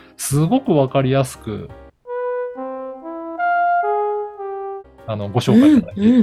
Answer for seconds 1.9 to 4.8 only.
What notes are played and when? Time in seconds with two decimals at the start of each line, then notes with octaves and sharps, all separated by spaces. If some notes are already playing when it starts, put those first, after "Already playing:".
2.08 B4
2.57 C4
3.03 E4
3.38 F5
3.83 G#4
4.38 G4